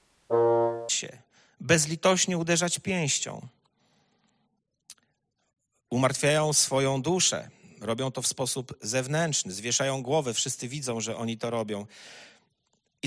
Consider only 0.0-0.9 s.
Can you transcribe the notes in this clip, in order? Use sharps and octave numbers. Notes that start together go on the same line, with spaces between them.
A#2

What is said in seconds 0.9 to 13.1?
się, bezlitośnie uderzać pięścią umartwiają swoją duszę. Robią to w sposób zewnętrzny, zwieszają głowę, wszyscy widzą, że oni to robią. I